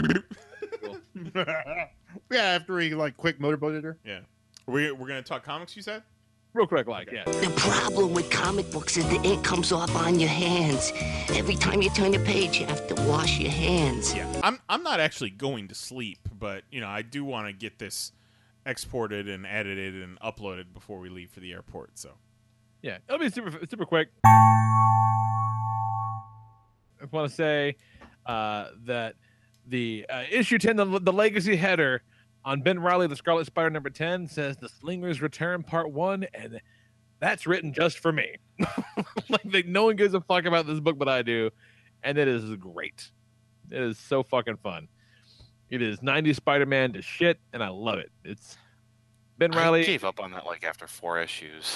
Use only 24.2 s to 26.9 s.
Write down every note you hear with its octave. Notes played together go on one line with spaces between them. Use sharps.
A2 G5 A5 C#6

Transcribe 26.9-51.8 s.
I want to say uh, that the uh, issue ten, the, the legacy header on Ben Reilly, the Scarlet Spider number ten, says the Slingers Return Part One, and that's written just for me. like, like, no one gives a fuck about this book, but I do, and it is great. It is so fucking fun. It is '90s Spider-Man to shit, and I love it. It's Ben I Reilly. gave up on that like after four issues.